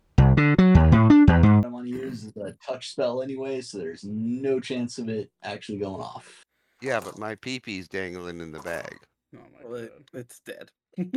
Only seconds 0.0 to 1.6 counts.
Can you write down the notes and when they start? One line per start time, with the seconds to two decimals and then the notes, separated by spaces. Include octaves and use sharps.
0.18 C2
0.37 D3
0.58 F#3
0.75 D#2
0.92 A2
1.10 D4
1.27 E2
1.43 G#2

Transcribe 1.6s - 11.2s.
I want to use is a touch spell anyway, so there's no chance of it actually going off. Yeah, but my pee pee's dangling in the bag. oh my Well, it, god. it's dead.